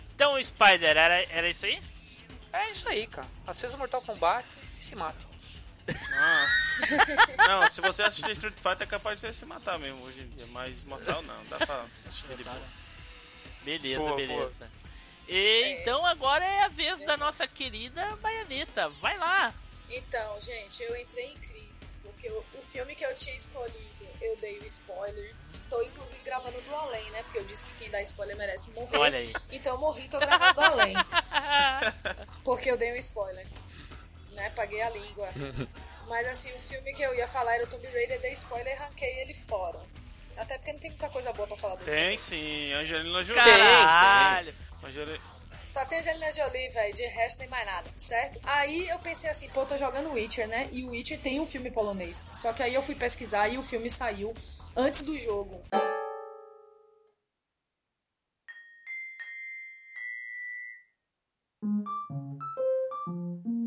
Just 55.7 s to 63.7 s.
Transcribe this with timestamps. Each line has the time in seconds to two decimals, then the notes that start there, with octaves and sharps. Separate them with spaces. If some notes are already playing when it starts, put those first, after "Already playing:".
55.72 G#4 A4 C#5 D5 G5
58.48 A#6
58.87 C7
59.20 A#6
59.96 B6
61.62 G#3
61.86 D6
62.10 C#3
62.41 E6
62.57 C5
62.91 D6
63.07 F3
63.45 A#3